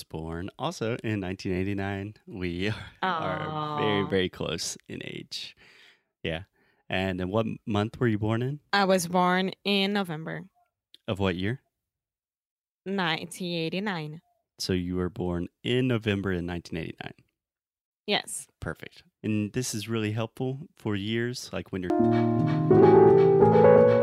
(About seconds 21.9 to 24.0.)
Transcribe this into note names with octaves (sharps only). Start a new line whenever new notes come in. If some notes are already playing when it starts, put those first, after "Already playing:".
Already playing: D#4 F4
A#2
C3 D#3
A2 E3 E4 F#4 G4
F#4 G#4
G4 A4
C3 E3
A2 E3 G#4 A#4
A4 B4
B4 C#5
A#2 B4 C#5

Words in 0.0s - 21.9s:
born also in 1989. We are very, very close in age. Yeah. And then what month were you born in? I was born in November Of what year? 1989. So you were born in November in 1989. Yes. Perfect. And this is really helpful for years, like when you're